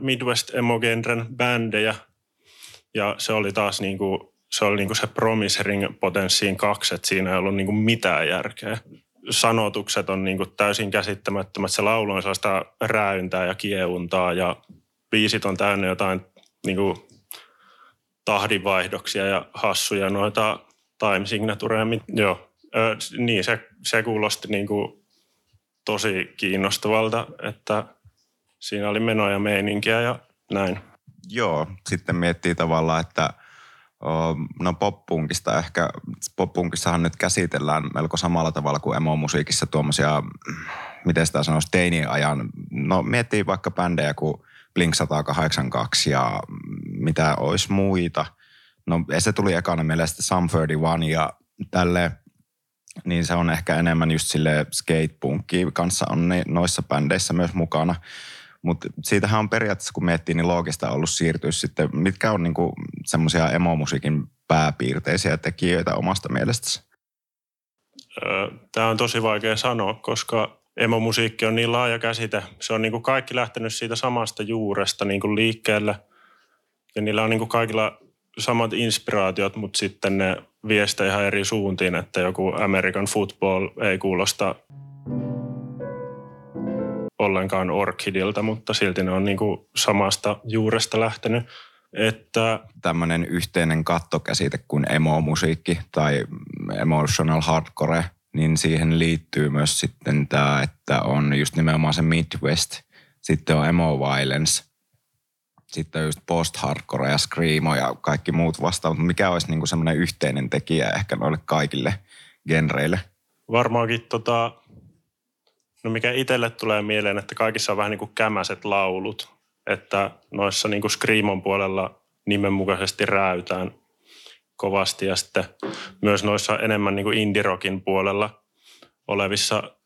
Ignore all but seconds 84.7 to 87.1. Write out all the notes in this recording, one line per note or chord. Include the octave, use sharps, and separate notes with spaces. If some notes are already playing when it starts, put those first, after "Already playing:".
Already playing: C#3
C#2 B2 G3 B3 D4
B4 C#5
C3 F3 G#3 C4 E4 B4
C5
A4 B4